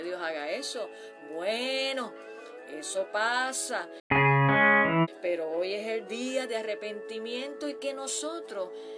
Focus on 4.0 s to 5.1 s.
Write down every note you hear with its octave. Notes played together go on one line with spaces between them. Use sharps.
C#3 G#4
G#3 C#4
E3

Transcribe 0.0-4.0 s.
Dios haga eso. Bueno, eso pasa,